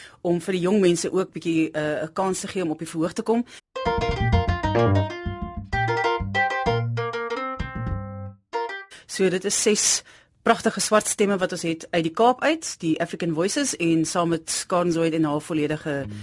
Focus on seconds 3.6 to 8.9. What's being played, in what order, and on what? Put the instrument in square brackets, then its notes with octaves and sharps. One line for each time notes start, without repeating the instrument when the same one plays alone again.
[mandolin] C5
[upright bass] D#3 [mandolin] F4 A#4
[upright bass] C3
[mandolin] F4 A#4
[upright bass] C3
[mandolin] F4
[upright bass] A#2 [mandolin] G4
[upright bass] F2 [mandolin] F4 A#4
[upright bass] F2 [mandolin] F4
[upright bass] G2 [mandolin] D#4
[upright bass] A#2 [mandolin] A#3
[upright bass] G2
[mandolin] D#4
F4
[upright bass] G2
F2
G2
[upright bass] A#2 [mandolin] G4
[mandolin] F4 A#4
G4
F4 A#4
[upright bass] G2
[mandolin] G4 C5
G4 C5
[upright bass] A#2 [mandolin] F4 A#4
[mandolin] A#3
A#3
A#3
C4
[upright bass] C3 [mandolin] C4
[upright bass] A#2
F2
G2
[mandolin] F4 A#4
G4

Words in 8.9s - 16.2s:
So dit is 6 pragtige swart stemme wat ons het uit die Kaap uit, die African Voices en saam met Skarnzoid en haar volledige